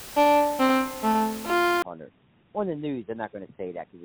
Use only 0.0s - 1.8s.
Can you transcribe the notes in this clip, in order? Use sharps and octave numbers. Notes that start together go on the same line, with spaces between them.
D4
C4
A3
F4